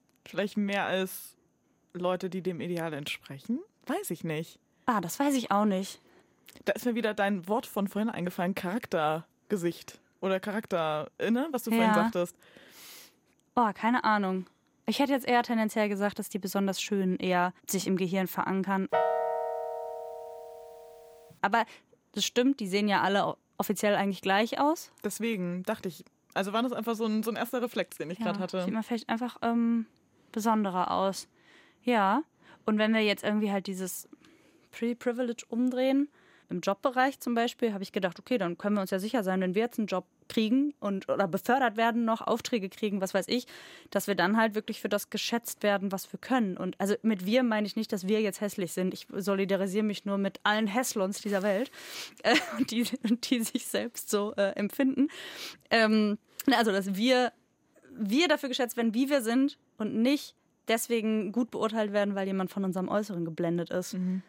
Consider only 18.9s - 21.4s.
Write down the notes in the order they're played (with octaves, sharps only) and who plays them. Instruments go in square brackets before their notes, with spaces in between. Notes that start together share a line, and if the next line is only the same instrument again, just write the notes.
[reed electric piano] A#4 D#5 E5 F#5 A#5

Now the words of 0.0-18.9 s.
Vielleicht mehr als Leute, die dem Ideal entsprechen? Weiß ich nicht. Ah, das weiß ich auch nicht. Da ist mir wieder dein Wort von vorhin eingefallen, Charaktergesicht oder Charakter, ne, was du Ja. vorhin sagtest. Oh, keine Ahnung. Ich hätte jetzt eher tendenziell gesagt, dass die besonders schön eher sich im Gehirn verankern.